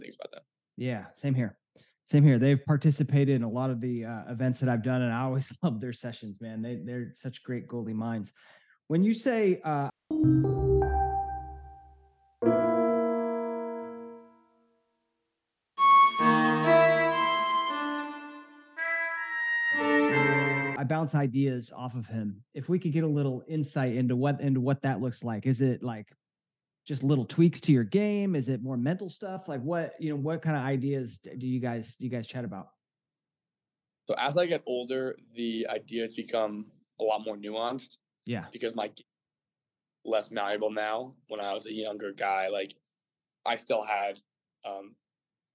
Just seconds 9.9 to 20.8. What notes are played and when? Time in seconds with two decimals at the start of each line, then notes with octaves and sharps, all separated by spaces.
10.11 D#4
10.24 C3
10.44 G4
10.58 C#2
10.82 G5
12.42 A#3 E4
15.79 C#6
16.19 D#3 A#3
16.64 E4
17.13 C6
17.69 D4
18.78 E4
19.17 A#5
19.74 D4 A4
20.12 C#3 C5